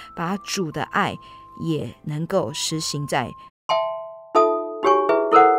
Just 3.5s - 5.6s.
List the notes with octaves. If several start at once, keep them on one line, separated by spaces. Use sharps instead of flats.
E5 G5 A5 C6
D#4 F4 A4 E5 A5 D#6
D#4 F#4 G4 C#5 G#5 C#6
E4 G#4 B4 E5
E4 A4 A#4 C5 F#5